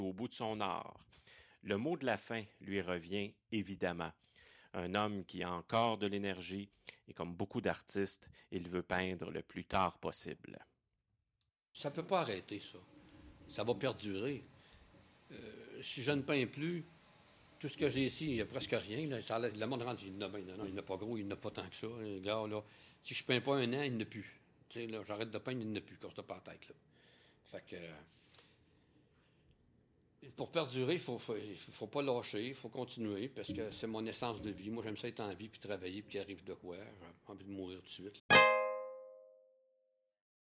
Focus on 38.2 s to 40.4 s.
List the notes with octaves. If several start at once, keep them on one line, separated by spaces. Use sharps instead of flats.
C5 D#5 G#5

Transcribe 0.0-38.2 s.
au bout de son art. Le mot de la fin lui revient évidemment. Un homme qui a encore de l'énergie et comme beaucoup d'artistes, il veut peindre le plus tard possible. Ça ne peut pas arrêter, ça. Ça va perdurer. Euh, si je ne peins plus, tout ce que j'ai ici, il n'y a presque rien. Là. Ça, le monde rentre, il n'a ben, non, il n'a pas gros, il n'a pas tant que ça. Là, si je ne peins pas un an, il n'a plus. J'arrête de peindre, il n'a plus, quand pas la tête. Là. Fait que. Pour perdurer, il faut, faut, pas lâcher, il faut continuer, parce que c'est mon essence de vie. Moi, j'aime ça être en vie, puis travailler, puis qu'il arrive de quoi. J'ai envie de mourir tout de suite,